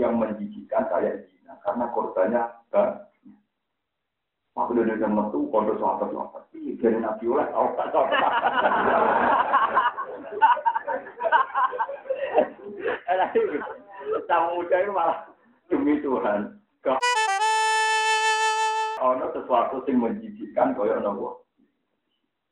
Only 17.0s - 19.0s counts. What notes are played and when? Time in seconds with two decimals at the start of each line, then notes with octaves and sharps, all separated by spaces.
17.03 B4
17.15 A4
17.28 G4
17.40 A4